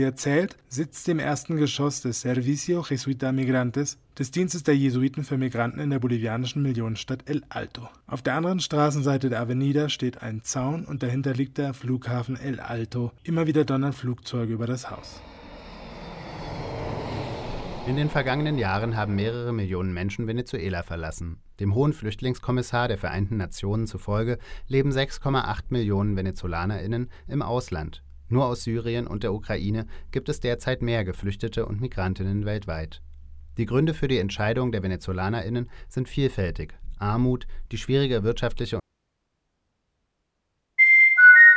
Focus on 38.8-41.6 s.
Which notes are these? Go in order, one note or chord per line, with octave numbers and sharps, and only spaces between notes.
C7
F#6
A#6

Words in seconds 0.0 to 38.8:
erzählt, sitzt sie im ersten Geschoss des Servicio Jesuita Migrantes, des Dienstes der Jesuiten für Migranten in der bolivianischen Millionenstadt El Alto. Auf der anderen Straßenseite der Avenida steht ein Zaun und dahinter liegt der Flughafen El Alto. Immer wieder donnern Flugzeuge über das Haus. In den vergangenen Jahren haben mehrere Millionen Menschen Venezuela verlassen. Dem Hohen Flüchtlingskommissar der Vereinten Nationen zufolge leben 6,8 Millionen VenezolanerInnen im Ausland. Nur aus Syrien und der Ukraine gibt es derzeit mehr Geflüchtete und Migrantinnen weltweit. Die Gründe für die Entscheidung der VenezolanerInnen sind vielfältig: Armut, die schwierige wirtschaftliche